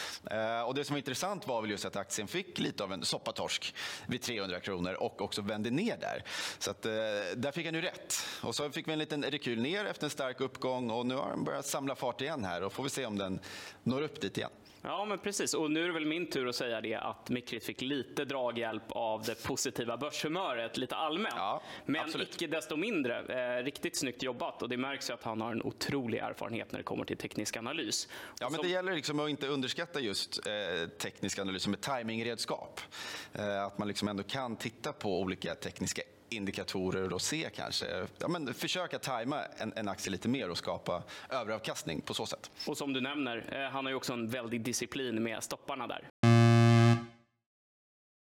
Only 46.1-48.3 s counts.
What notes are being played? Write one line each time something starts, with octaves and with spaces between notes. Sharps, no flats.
A#2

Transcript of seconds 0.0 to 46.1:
Eh, och det som var intressant var väl just att aktien fick lite av en soppatorsk vid 300 kronor och också vände ner där. Så att, eh, där fick han ju rätt. Och så fick vi en liten rekyl ner efter en stark uppgång och nu har den börjat samla fart igen här och får vi se om den når upp dit igen. Ja, men precis. Och nu är det väl min tur att säga det att Mikrit fick lite draghjälp av det positiva börshumöret lite allmänt. Ja, men absolut. icke desto mindre, eh, riktigt snyggt jobbat och det märks ju att han har en otrolig erfarenhet när det kommer till teknisk analys. Ja, men det gäller liksom att inte underskatta just eh, teknisk analys som ett timingredskap. Eh, att man liksom ändå kan titta på olika tekniska indikatorer och se kanske. Ja, men försöka tajma en, en aktie lite mer och skapa överavkastning på så sätt. Och som du nämner, eh, han har ju också en väldig disciplin med stopparna där.